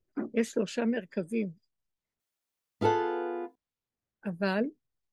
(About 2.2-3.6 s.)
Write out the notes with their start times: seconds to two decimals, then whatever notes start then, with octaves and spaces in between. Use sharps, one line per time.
2.81 B3 F4 G#4 A4 F#5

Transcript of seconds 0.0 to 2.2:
יש שלושה מרכזים,